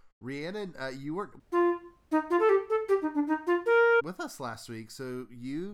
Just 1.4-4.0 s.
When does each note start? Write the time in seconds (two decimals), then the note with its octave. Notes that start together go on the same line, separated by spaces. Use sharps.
1.52 F4
2.11 D#4
2.30 F4
2.40 A4
2.49 G4
2.70 A4
2.89 G4
3.02 D#4
3.14 D4
3.27 D#4
3.47 F4
3.66 A#4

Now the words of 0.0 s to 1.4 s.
Rhiannon, uh, you weren't